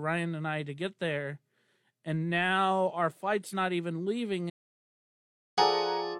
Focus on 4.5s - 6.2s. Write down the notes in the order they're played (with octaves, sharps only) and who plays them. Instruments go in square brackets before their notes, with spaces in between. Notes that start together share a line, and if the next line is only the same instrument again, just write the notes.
[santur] F3 A4 D5 [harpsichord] G#4 [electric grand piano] F#5 G#5 A#5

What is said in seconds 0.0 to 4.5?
Ryan and I to get there. And now our flight's not even leaving